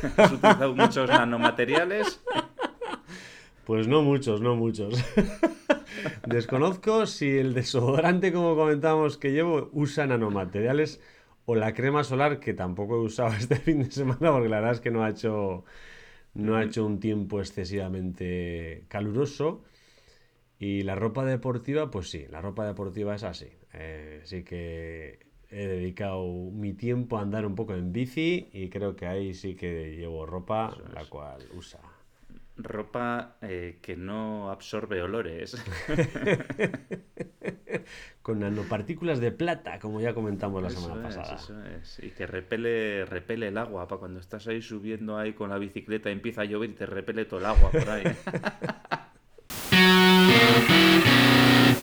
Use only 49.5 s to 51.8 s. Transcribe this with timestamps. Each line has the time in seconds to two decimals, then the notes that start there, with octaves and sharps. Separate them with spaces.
49.73 F#3
50.29 B2 A#3
50.70 F#3 E4
51.05 B2 C#4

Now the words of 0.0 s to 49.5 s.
¿Has utilizado muchos nanomateriales? Pues no muchos, no muchos. Desconozco si el desodorante, como comentábamos, que llevo, usa nanomateriales o la crema solar, que tampoco he usado este fin de semana, porque la verdad es que no ha hecho, no ha hecho un tiempo excesivamente caluroso. Y la ropa deportiva, pues sí, la ropa deportiva es así. Eh, sí que he dedicado mi tiempo a andar un poco en bici y creo que ahí sí que llevo ropa la cual usa. Ropa eh, que no absorbe olores. Con nanopartículas de plata, como ya comentamos la eso semana es, pasada. Eso es. Y que repele, repele el agua, para cuando estás ahí subiendo ahí con la bicicleta y empieza a llover y te repele todo el agua por ahí.